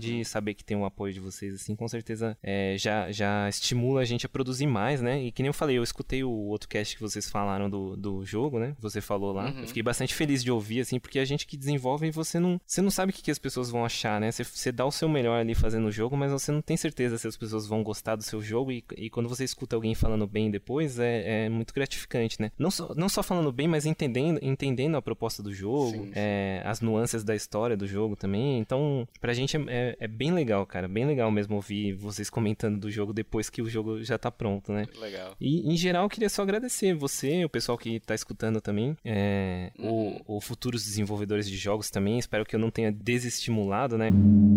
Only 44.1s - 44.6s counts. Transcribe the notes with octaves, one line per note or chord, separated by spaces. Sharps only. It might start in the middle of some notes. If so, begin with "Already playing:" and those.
Already playing: G2 G#3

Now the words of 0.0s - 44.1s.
de saber que tem o apoio de vocês, assim, com certeza é, já, já estimula a gente a produzir mais, né? E que nem eu falei, eu escutei o outro cast que vocês falaram do, do jogo, né? Você falou lá. Uhum. Eu fiquei bastante feliz de ouvir, assim, porque a gente que desenvolve, você não, você não sabe o que, que as pessoas vão achar, né? Você, você dá o seu melhor ali fazendo o jogo, mas você não tem certeza se as pessoas vão gostar do seu jogo. E, e quando você escuta alguém falando bem depois, é, é muito gratificante, né? Não só, não só falando bem, mas entendendo, entendendo a proposta do jogo, sim, sim. É, as nuances da história do jogo também. Então, pra gente é, é, é bem legal, cara. Bem legal mesmo ouvir vocês comentando do jogo depois que o jogo já tá pronto, né? Legal. E, em geral, eu queria só agradecer você, o pessoal que tá escutando também, é, uhum. o, o futuros desenvolvedores de jogos também. Espero que eu não tenha desestimulado, né?